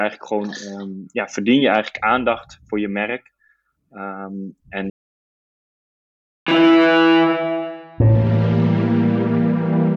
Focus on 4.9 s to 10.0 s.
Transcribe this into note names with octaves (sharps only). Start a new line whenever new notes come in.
E3 E4
A2 E3 G3 A#3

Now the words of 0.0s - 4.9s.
eigenlijk gewoon, um, ja, verdien je eigenlijk aandacht voor je merk. Um, en